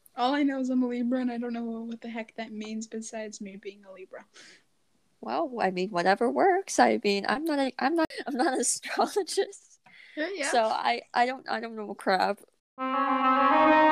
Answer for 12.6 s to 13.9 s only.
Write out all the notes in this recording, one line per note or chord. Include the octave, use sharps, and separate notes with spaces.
C4
C#4
C4
C4
C#4
D#4
D#4